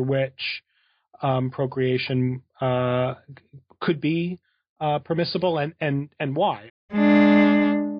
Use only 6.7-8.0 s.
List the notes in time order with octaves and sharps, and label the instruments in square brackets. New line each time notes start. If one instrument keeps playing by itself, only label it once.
[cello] G#3 D4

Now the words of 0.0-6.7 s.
which um, procreation uh, could be uh, permissible and, and, and why?